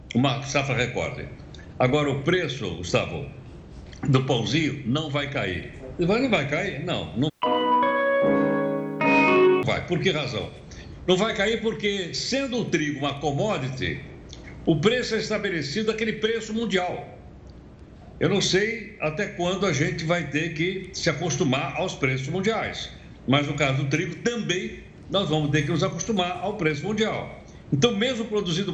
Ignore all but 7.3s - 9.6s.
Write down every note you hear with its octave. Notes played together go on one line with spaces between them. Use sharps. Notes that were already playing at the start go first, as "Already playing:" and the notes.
B3 D#4 B4 D#5 B5
C#5
D#3 G#3 C#4 B4
D#3 G#3 C#4 D#4 B4
F#4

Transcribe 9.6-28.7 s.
vai. Por que razão? Não vai cair porque, sendo o trigo uma commodity, o preço é estabelecido aquele preço mundial. Eu não sei até quando a gente vai ter que se acostumar aos preços mundiais. Mas no caso do trigo, também nós vamos ter que nos acostumar ao preço mundial. Então, mesmo produzindo